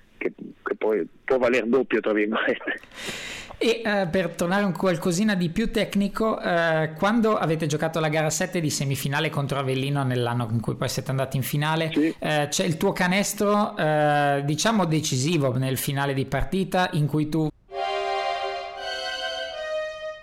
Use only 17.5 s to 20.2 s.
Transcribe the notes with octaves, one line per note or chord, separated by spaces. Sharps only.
G4 C#5 D#5 F5 G5 C6
C5 E5 F#5 F#6 G6
D#5